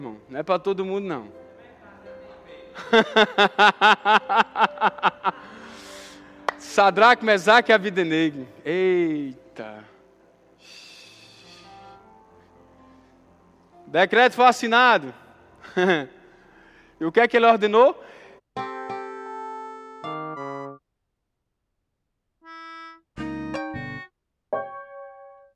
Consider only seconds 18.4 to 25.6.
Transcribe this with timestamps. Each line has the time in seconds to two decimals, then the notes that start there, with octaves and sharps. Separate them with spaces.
18.57 C4 G4 A4
18.90 G4
19.26 A5
20.04 D#3 F5 D6
20.36 C#3 B5
22.44 E4
23.18 C#2 A#3 D#4 D#5
23.54 C#5 G5
23.74 G1 B2 D3 F#4
24.53 C#5 G5 C#6 G6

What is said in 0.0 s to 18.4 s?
irmão, não é para todo mundo, não. Sadraque, Mesaque e Abidenego. Eita. Decreto foi assinado. e o que é que ele ordenou?